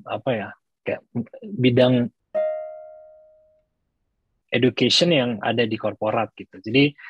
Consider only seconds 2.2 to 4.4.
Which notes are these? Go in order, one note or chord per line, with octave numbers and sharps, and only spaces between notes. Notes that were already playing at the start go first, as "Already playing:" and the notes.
D#5 F5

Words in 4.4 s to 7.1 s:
education yang ada di korporat gitu. Jadi